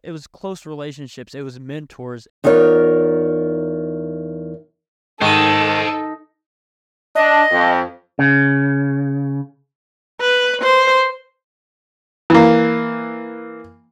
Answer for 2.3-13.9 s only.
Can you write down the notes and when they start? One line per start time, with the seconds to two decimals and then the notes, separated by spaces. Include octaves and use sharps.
2.44 E2 D#4 F4 A#4 C#5
5.21 G#2 D#3 A4 C5 D#5
7.15 D4 D#5
7.51 F2
8.19 C#3
10.21 B4
10.61 C5
12.30 E3 A#3